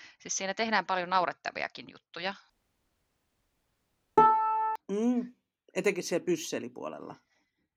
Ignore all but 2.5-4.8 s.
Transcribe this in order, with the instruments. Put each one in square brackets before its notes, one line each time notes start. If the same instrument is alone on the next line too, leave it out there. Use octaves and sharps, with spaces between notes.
[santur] A4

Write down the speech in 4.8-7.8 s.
Mm, etenkin siellä pysselipuolella.